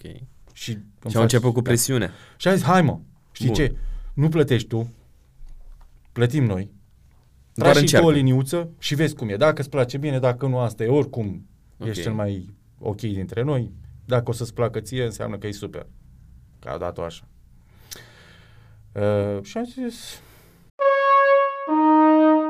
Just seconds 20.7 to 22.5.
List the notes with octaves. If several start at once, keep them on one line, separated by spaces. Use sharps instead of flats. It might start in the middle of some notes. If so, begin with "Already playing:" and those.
C#5
D#4